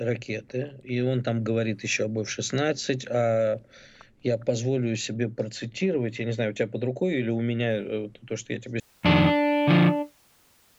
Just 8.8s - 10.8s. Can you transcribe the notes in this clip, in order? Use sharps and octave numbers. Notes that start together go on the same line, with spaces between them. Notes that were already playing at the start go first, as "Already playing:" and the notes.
F2 D#3 D4
D3 F3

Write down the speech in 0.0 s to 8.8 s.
ракеты, и он там говорит еще об F-16, а я позволю себе процитировать, я не знаю, у тебя под рукой или у меня э, то, что я тебе